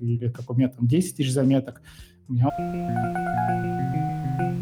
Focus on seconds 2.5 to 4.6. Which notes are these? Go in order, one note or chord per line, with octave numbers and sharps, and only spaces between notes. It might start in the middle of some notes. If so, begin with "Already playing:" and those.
Already playing: F5
F3
F3
A#2
F#5
F3 F5
F#5
F3
F5
A#2 G#5
F3 F#5
F3
C3
D#3
D#3
C3
F3 F#5